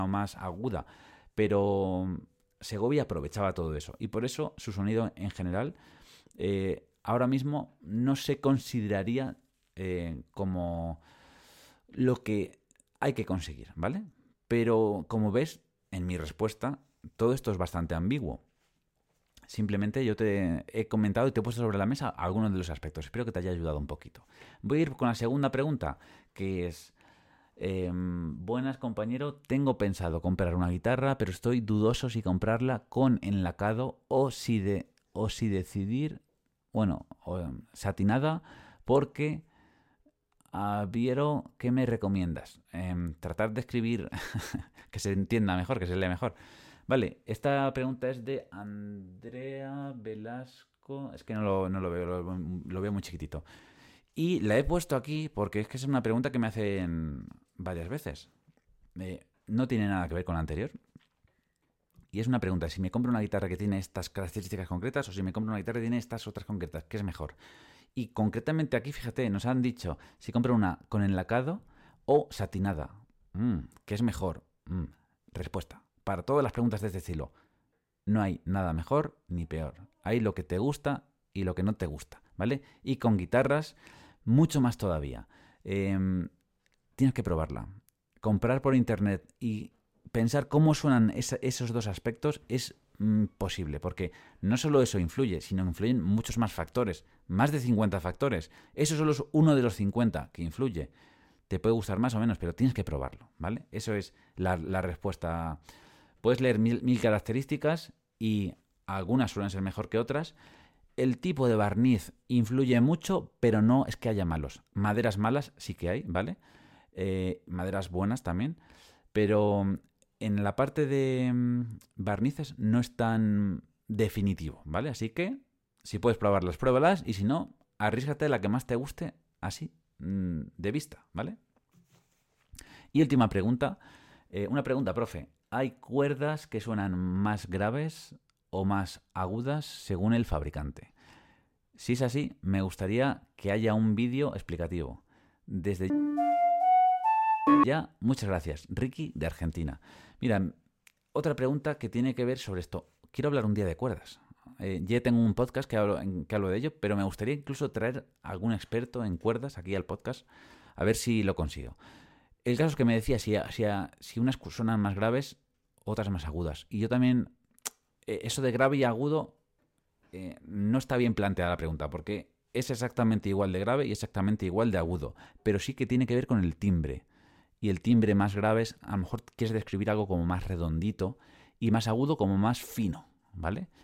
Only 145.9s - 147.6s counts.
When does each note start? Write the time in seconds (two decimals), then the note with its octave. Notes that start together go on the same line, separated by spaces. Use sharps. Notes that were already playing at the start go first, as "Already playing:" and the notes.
Already playing: D4
146.17 F5
146.60 F#5
147.04 A5
147.47 D4 C#6